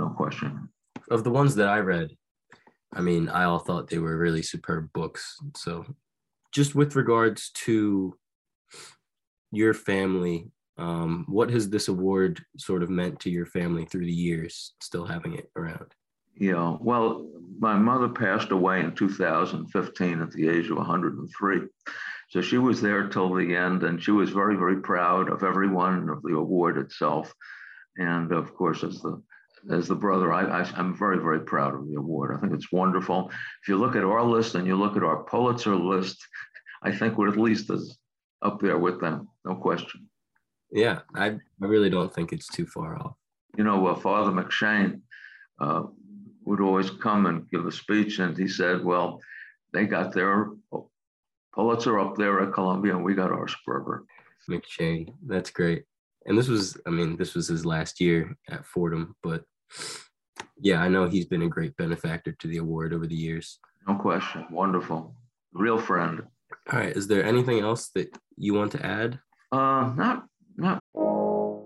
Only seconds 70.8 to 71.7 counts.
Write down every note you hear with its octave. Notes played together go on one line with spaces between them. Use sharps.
G#1 G#2 F3 G#3 D#4